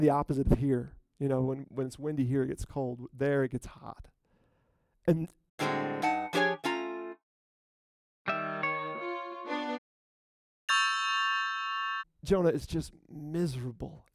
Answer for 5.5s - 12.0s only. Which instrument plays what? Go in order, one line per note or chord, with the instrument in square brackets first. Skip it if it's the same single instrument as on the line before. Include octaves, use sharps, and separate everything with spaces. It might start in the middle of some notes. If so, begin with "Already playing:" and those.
[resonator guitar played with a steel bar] A2 D3 G3 G#3 C4 F#4
G2 D#4 F#5 A5
F3 D4 G4 G#4 C#5 G#5
A3 C#4 F4 A#5
[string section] D#3 [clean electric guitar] G3 E5
[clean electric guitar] C#5
[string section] F4
B3 D4
[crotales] C#6 E6 G6 A6 F7